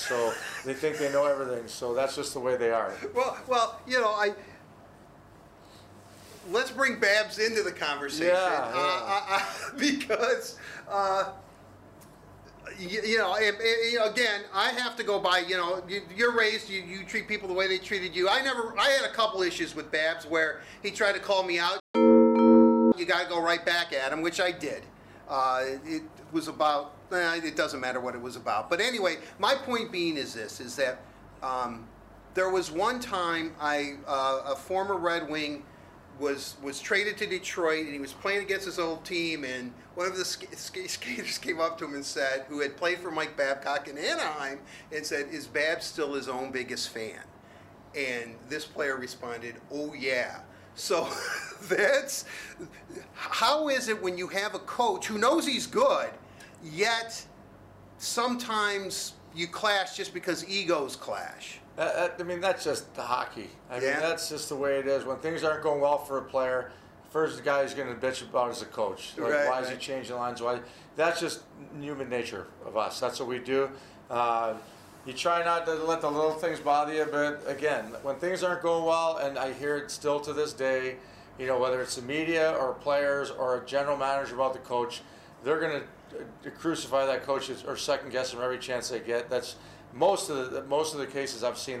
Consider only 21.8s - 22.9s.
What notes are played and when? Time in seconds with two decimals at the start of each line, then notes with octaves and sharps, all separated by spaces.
21.94 A#3 E4 A4 C5
22.36 A#3 E4